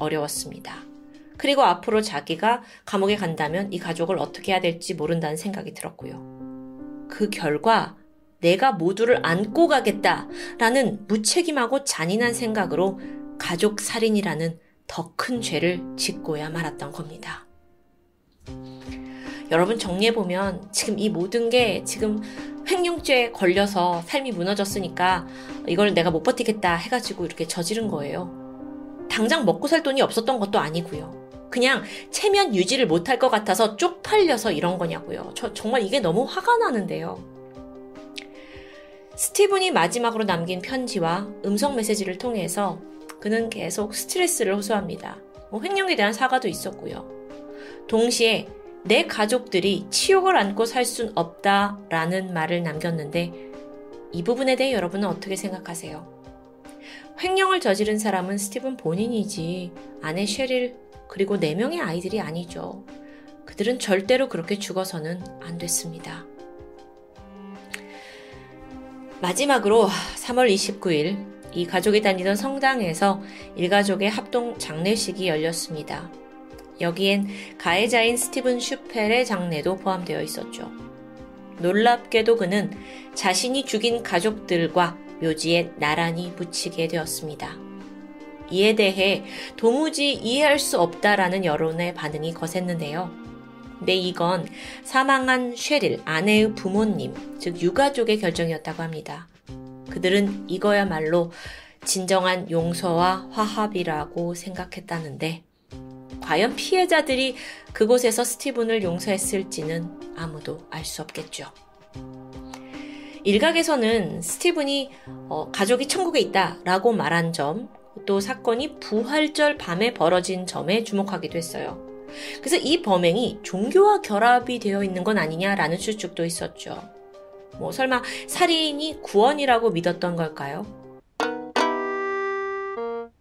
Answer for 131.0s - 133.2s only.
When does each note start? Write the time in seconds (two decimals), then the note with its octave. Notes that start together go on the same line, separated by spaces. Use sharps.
131.20 D#3 B3
131.56 B3 D#4 E4 G4
132.77 A#3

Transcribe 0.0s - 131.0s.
어려웠습니다. 그리고 앞으로 자기가 감옥에 간다면 이 가족을 어떻게 해야 될지 모른다는 생각이 들었고요. 그 결과 내가 모두를 안고 가겠다라는 무책임하고 잔인한 생각으로 가족 살인이라는 더큰 죄를 짓고야 말았던 겁니다. 여러분 정리해보면 지금 이 모든 게 지금 횡령죄에 걸려서 삶이 무너졌으니까 이걸 내가 못 버티겠다 해가지고 이렇게 저지른 거예요. 당장 먹고 살 돈이 없었던 것도 아니고요. 그냥 체면 유지를 못할 것 같아서 쪽팔려서 이런 거냐고요. 저 정말 이게 너무 화가 나는데요. 스티븐이 마지막으로 남긴 편지와 음성 메시지를 통해서 그는 계속 스트레스를 호소합니다. 뭐 횡령에 대한 사과도 있었고요. 동시에 내 가족들이 치욕을 안고 살순 없다라는 말을 남겼는데 이 부분에 대해 여러분은 어떻게 생각하세요? 횡령을 저지른 사람은 스티븐 본인이지 아내 쉐릴 그리고 4명의 아이들이 아니죠. 그들은 절대로 그렇게 죽어서는 안 됐습니다. 마지막으로 3월 29일 이 가족이 다니던 성당에서 일가족의 합동 장례식이 열렸습니다. 여기엔 가해자인 스티븐 슈펠의 장례도 포함되어 있었죠. 놀랍게도 그는 자신이 죽인 가족들과 묘지에 나란히 묻히게 되었습니다. 이에 대해 도무지 이해할 수 없다라는 여론의 반응이 거셌는데요. 근데 이건 사망한 쉐릴 아내의 부모님, 즉 유가족의 결정이었다고 합니다. 그들은 이거야말로 진정한 용서와 화합이라고 생각했다는데 과연 피해자들이 그곳에서 스티븐을 용서했을지는 아무도 알수 없겠죠. 일각에서는 스티븐이 어, 가족이 천국에 있다라고 말한 점, 또 사건이 부활절 밤에 벌어진 점에 주목하기도 했어요. 그래서 이 범행이 종교와 결합이 되어 있는 건 아니냐라는 추측도 있었죠. 뭐 설마 살인이 구원이라고 믿었던 걸까요?